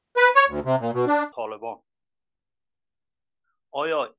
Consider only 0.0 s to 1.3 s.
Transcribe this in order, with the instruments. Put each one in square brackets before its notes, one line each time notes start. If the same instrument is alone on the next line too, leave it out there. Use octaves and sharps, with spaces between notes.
[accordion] B4
C#5
D2
C3
A#2
B2
D4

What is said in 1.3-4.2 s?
طالبان. آیا